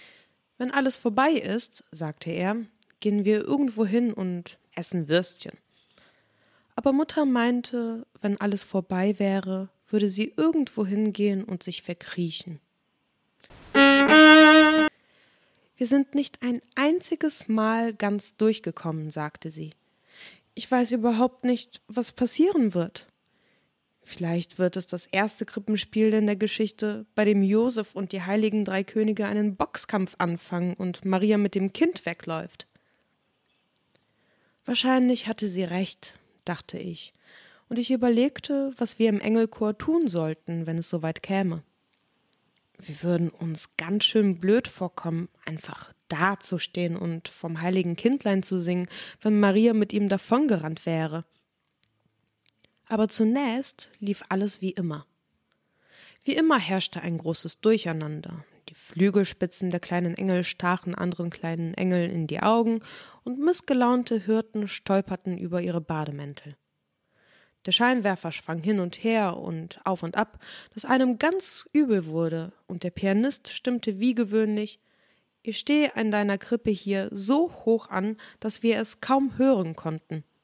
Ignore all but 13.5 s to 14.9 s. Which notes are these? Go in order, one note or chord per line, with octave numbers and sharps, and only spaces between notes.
C#4
D#4